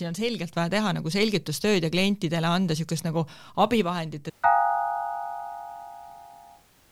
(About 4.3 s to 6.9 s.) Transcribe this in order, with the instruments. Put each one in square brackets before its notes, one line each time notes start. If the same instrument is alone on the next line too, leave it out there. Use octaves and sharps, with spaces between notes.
[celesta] F5 G5 G#5 A#5 D#6 F#6